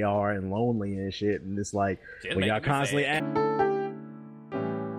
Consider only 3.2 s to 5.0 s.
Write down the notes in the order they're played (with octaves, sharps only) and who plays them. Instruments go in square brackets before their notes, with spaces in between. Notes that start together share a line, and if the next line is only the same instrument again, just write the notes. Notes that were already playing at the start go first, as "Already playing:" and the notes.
Already playing: [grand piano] D3 A3 C#4 E4
[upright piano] A4
G4
[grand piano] A2 E3 G3 C#4 G4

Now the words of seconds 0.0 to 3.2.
are and lonely and shit. And it's like Shit when y'all constantly sad.